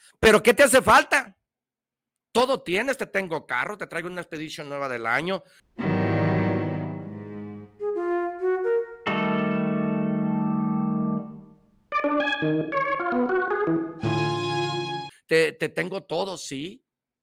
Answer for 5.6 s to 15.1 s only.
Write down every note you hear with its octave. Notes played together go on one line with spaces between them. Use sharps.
G#1 B2 D#3 E3 F#3 G3
G#2
G#4
F4
F#4
A#4
D#3 G3 A3 F#4 A4
D5
D4
G#5
D#3
C#5
F4
B3
F#4
G#4
E3
A2 C#3 E3 F3 F4 G#5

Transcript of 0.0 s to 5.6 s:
¿Pero qué te hace falta? Todo tienes, te tengo carro, te traigo una expedición nueva del año,